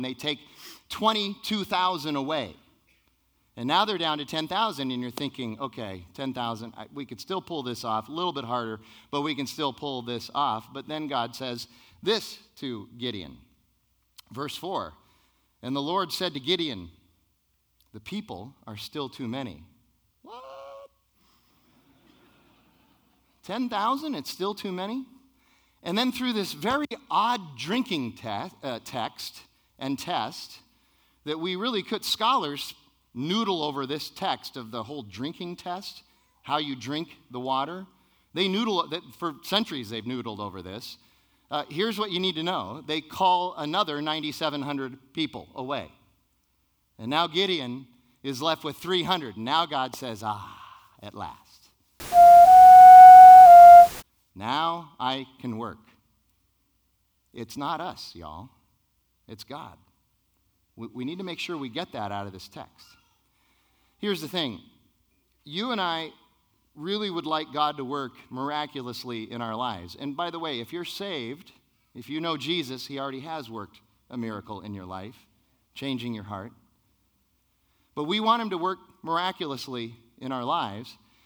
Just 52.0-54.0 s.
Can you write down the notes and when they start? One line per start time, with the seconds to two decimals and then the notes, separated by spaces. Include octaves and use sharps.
52.14 F5
52.47 F#5
53.46 F5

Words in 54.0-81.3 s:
Now I can work. It's not us, y'all. It's God. We, we need to make sure we get that out of this text. Here's the thing you and I really would like God to work miraculously in our lives. And by the way, if you're saved, if you know Jesus, He already has worked a miracle in your life, changing your heart. But we want him to work miraculously in our lives.